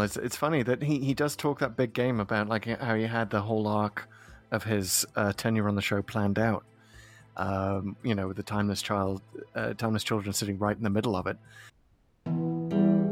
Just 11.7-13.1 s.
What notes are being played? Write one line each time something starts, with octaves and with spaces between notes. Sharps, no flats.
E3 B3
E2 G3